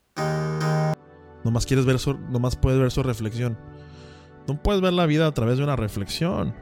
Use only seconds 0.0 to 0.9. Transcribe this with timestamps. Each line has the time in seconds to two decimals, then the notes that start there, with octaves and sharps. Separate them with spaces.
0.17 D#2 D#3 G#3 D#4
0.61 D#2 D#3 G#3 D#4